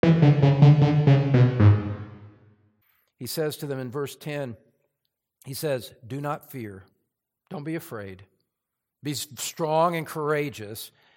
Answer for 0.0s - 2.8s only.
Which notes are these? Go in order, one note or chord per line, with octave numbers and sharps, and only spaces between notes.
E3
D3
C#3
D3
D3
C#3
B2
G#2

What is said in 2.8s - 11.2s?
He says to them in verse 10, he says, Do not fear. Don't be afraid. Be strong and courageous.